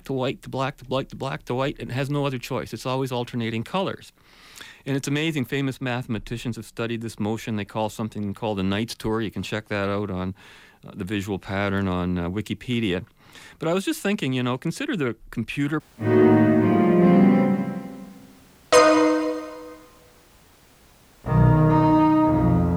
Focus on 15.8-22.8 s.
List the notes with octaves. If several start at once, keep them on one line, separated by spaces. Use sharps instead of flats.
A2 D#3 A3 A#3 D#4 F#4
A2 F3 G3 G#3 F4
C#3 F#3 G3 B3 C4
D#4 B4 C6 C7 D#7
B1 D#3
D#4
B1 F2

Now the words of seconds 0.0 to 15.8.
to white to black to black to black to white, and has no other choice. It's always alternating colors. And it's amazing. Famous mathematicians have studied this motion. They call something called a Knight's Tour. You can check that out on uh, the visual pattern on uh, Wikipedia. But I was just thinking, you know, consider the computer